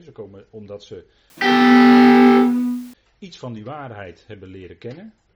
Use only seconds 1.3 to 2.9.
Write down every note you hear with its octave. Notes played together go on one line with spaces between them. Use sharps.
B3 G4 A4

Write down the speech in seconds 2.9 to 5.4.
iets van die waarheid hebben leren kennen.